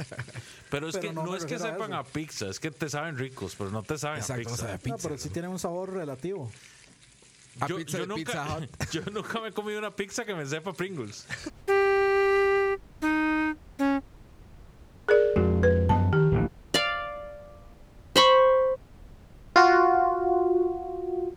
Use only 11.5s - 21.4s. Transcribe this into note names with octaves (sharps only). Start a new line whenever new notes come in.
G4
D#4
C#4
G#4 A#4 D5
F2 G#3 F#4
B4
F#2 F3 A#3 B3 A5
D#3 G4
D1 A#1 E3
D5 F5
C5 B5 C#6
F4 F#4